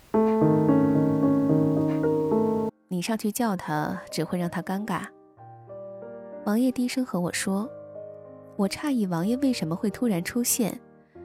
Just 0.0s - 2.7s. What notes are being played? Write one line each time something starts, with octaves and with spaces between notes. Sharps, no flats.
A3
D#3
C#4
D#3
C#4
D#3
D#4
A#4
A3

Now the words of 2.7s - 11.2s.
你上去叫他，只会让他尴尬。王爷低声和我说：“我诧异王爷为什么会突然出现。”